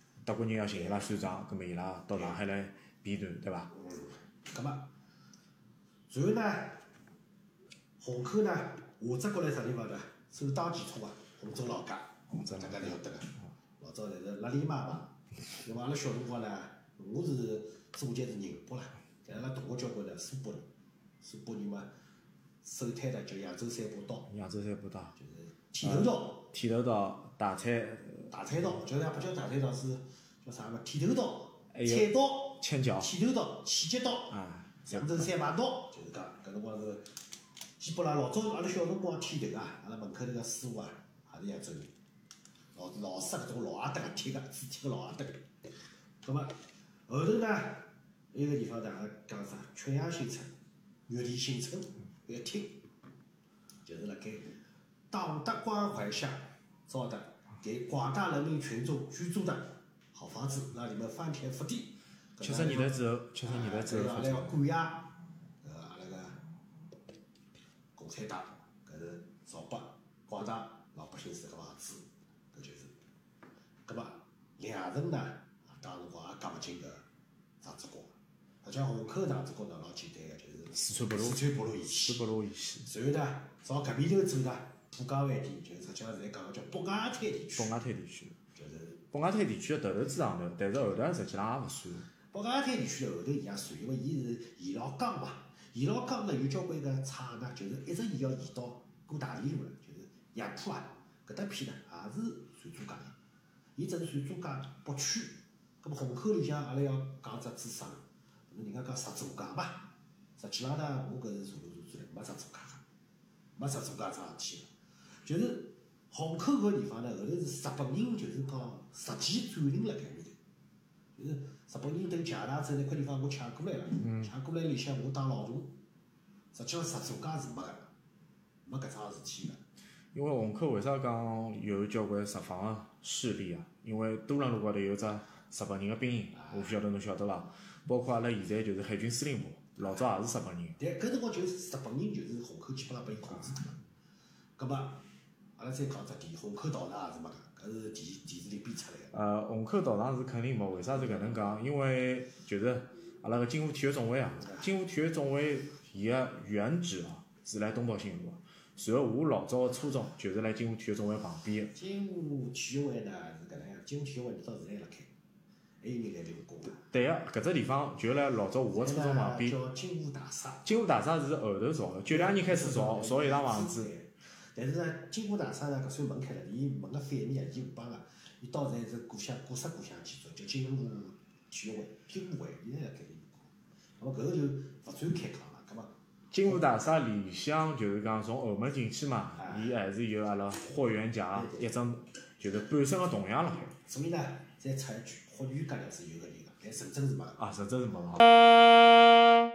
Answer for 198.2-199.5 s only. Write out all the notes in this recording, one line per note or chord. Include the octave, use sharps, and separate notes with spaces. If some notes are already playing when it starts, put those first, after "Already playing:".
Already playing: A#3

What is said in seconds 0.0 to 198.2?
德国人要寻伊拉算账，葛末伊拉到上海来避难，对伐？葛末，然后呢，虹口呢，下只过来啥地方呢？首当其冲啊，虹州老家，虹州老家这个了得个。老早侪是辣里妈嘛，因为阿拉小辰光呢，我是祖籍是宁波啦，但阿拉同学交关呢苏北人，苏北人嘛，首摊呢叫扬州三把刀，扬州三把刀，就是剃头刀、剃头刀、大菜、大菜刀，就是也不叫大菜刀，是叫啥个？剃头刀、还有菜刀、千角剃头刀、起节刀。啊，扬州三把刀，就是讲搿辰光是，基本上老早阿拉小辰光剃头啊，阿拉门口头个师傅啊，也是扬州人，老老式搿种老阿德个铁个，铸铁个老阿德个。葛末后头呢，一个地方呢，讲啥？曲阳新村、玉田新村一个厅，就是辣盖党的关怀下造的，给广大人民群众居住的好房子，让你们翻天覆地。七十年代之后，七十年代之后阿拉要感谢呃阿拉个共产党，搿是造拨广大老百姓住个房子，搿就是。葛末两层呢，当辰光也讲勿进搿长子角，实际上虹口长子角呢老简单个，就是四川北路四川北路沿四线。北路沿线，然后呢，朝搿面头走呢，浦江湾地，就实际上现在讲个叫北外滩地区北，外滩地区，就是北外滩地区个头头子上头，但是后头实际上也勿算。北外滩地区后头伊也算，因为伊是沿牢江嘛，沿牢江呢有交关个厂呢，就是一直沿要沿到过大理路了，就是杨浦啊搿搭片呢也是算租界的，伊只是算租界北区。葛末虹口里向阿拉要讲只知识，人家讲十租界嘛，实际浪呢我搿是查漏查出来，没十租界个，没十租界桩事体个，就是虹口搿地方呢后头是日本人就是讲实际占领辣盖面头。就是日本人等强大之后，那块地方我抢过来了，抢过来里向我当老大，实际上十租界是没个，没搿桩事体个。因为虹口为啥讲有交关日方个势力啊？因为多伦路高头有只日本人个兵营，我勿晓得侬晓得伐？包括阿拉现在就是海军司令部，老早也是日本人。但搿辰光就是日本人就是虹口基本上被伊控制脱了。葛末阿拉再讲只点，虹口道场也是没个，搿是电电视里编出来个。呃，虹口道场是肯定没，为啥是搿能讲？因为就是阿拉个金湖体育总会啊，金湖体育总会伊个原址啊是辣东宝新路个，然后我老早个初中就是辣金湖体育总会旁边个。金湖体育会呢是搿能样，金湖体育会到现在还辣开，还有人来留工个。对个，搿只地方就辣老早我个初中旁边。叫金湖大厦。金湖大厦是后头造个，九两年开始造造一幢房子。但是呢，金湖大厦呢，搿扇门开了，伊门个反面啊，伊下帮个，伊到现在是故乡古色古香建筑，叫金湖体育会、金湖会，现在辣盖里过。那么搿个就勿算开讲金湖大厦里向就是讲从后门进去嘛，伊还是有阿拉霍元甲一种就是半身个铜像辣海。所以呢，再插一句，霍元甲呢是有个人个，但陈真是没个，啊，实质是没个好。